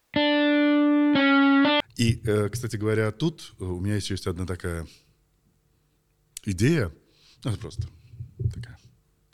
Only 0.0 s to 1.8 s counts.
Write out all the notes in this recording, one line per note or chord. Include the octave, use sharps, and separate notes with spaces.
D4
C#4
D4